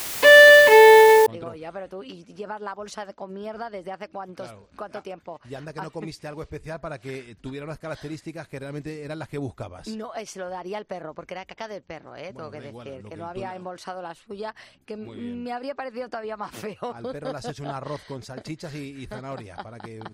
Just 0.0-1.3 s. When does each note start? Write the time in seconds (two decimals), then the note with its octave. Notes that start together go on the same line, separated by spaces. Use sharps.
0.23 D5
0.69 A4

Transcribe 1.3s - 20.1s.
Digo, ya, pero tú y llevas la bolsa de, con mierda desde hace cuántos, cuánto tiempo. Y anda que no comiste algo especial para que tuviera unas características que realmente eran las que buscabas. No, eh, se lo daría al perro, porque era caca del perro, ¿eh? tengo que decir, que, no había embolsado la suya, que me habría parecido todavía más feo. Al perro le has hecho un arroz con salchichas y, zanahorias para que